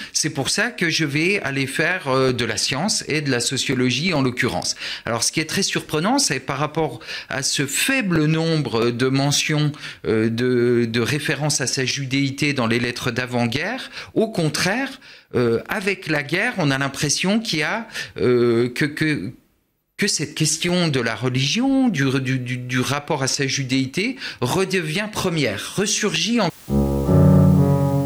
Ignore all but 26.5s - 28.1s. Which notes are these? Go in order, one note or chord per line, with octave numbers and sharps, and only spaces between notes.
C#2
F#2 D3
C#3